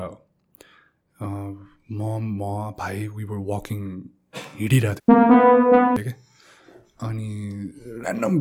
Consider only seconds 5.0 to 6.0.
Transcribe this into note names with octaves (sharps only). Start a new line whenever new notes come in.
A#3
B3
B3